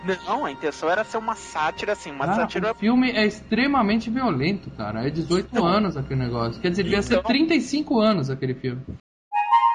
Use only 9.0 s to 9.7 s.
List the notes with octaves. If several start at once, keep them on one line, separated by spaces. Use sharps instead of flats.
G#5 A#5
A#5 C6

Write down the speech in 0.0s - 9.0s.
Não, a intenção era ser uma sátira, assim, uma Ah, sátira. o filme é extremamente violento, cara. É 18 Então. anos aquele negócio. Quer dizer, devia ser Então. 35 anos aquele filme.